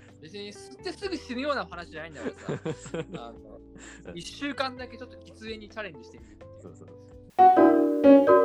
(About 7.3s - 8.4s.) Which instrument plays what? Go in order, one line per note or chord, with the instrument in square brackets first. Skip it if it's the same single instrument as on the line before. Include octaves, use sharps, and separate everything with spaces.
[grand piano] F#4
[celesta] D4 F#4 A#4 D5 [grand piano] E4
[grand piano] C#4
[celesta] F#4 A#4 D5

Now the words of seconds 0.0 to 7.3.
別に吸ってすぐ死ぬような話じゃないんだからさ、あの 1週間だけちょっと喫煙にチャレンジしてみるって。そうそう。